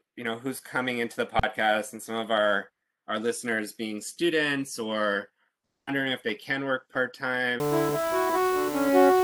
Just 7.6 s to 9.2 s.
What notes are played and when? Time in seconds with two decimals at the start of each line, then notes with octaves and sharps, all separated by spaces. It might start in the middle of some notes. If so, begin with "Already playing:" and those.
Already playing: D3
7.72 E4
7.92 E4
8.13 F#4
8.33 F#4
8.53 D3
8.74 C#4
8.94 F#4